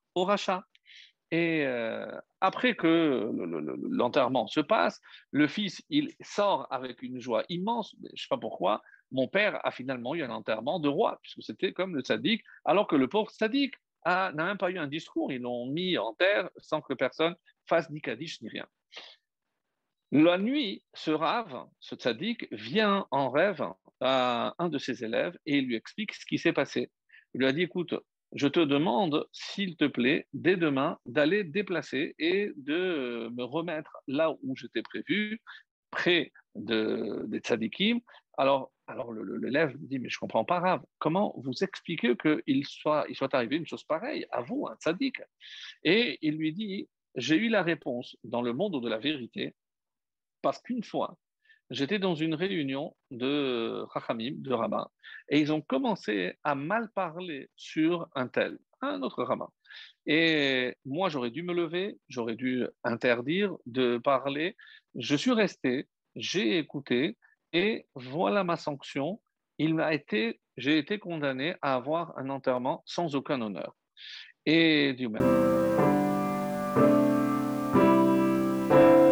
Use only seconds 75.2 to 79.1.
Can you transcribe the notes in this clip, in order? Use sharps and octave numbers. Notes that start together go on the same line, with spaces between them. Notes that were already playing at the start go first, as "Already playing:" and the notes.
Already playing: E2 C3 G3 C4 E4
D3 G3 D4
C3 A3 D4
C3 G3 E4
D3 C4 E4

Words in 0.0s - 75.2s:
Au rachat. Et euh, après que l'enterrement se passe, le fils, il sort avec une joie immense, je ne sais pas pourquoi, mon père a finalement eu un enterrement de roi, puisque c'était comme le sadique, alors que le pauvre sadique n'a même pas eu un discours, ils l'ont mis en terre sans que personne fasse ni kaddish ni rien. La nuit, ce rave, ce tzaddik, vient en rêve à un de ses élèves et il lui explique ce qui s'est passé. Il lui a dit, écoute, je te demande, s'il te plaît, dès demain, d'aller déplacer et de me remettre là où j'étais prévu, près de, des tzadikim. Alors, alors l'élève dit, mais je comprends pas, Rav, comment vous expliquez qu'il soit, il soit arrivé une chose pareille à vous, un tzaddik? Et il lui dit, j'ai eu la réponse dans le monde de la vérité, parce qu'une fois, j'étais dans une réunion de Rachamim, de rabbins, et ils ont commencé à mal parler sur un tel, un autre rabbin. Et moi, j'aurais dû me lever, j'aurais dû interdire de parler. Je suis resté, j'ai écouté, et voilà ma sanction. Il a été, j'ai été condamné à avoir un enterrement sans aucun honneur. Et dit, mais